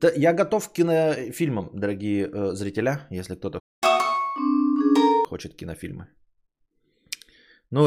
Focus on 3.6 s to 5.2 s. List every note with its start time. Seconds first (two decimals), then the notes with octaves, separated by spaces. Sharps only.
3.83 F#4 E5 D#6
4.00 C#6
4.36 C4 D4
4.76 C#4 D4 G#4
4.95 A4 A#4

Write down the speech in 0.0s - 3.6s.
Да, я готов к кинофильмам, дорогие э, зрителя, если кто-то